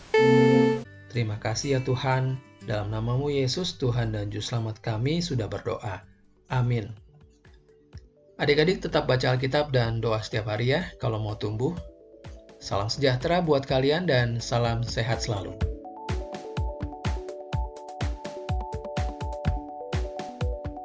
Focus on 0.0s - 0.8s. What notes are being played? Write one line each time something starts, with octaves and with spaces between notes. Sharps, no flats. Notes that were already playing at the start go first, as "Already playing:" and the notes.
C3 A#3 C4 A4